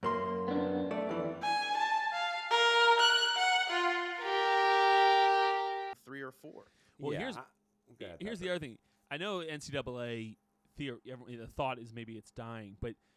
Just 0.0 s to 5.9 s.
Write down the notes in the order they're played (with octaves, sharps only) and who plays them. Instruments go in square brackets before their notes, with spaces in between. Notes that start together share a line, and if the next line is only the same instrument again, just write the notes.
[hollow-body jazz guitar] F#2 A#3 C6
[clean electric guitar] B3 D4
[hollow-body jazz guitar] A3 [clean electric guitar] D5
[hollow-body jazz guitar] F2 E3
[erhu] G#5
A5
F5
A#4
F#6
F#5
F4
[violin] G4 A#4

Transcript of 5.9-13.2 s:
three or four. well. yeah, here's I- ahead, here's the other thing. I know NCAA theor- every- the thought is maybe it's dying, but